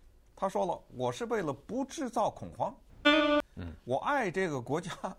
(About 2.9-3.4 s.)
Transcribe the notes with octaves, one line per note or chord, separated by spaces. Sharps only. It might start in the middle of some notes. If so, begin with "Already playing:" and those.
D4
D#4
D4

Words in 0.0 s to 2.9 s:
他说了，我是为了不制造恐慌。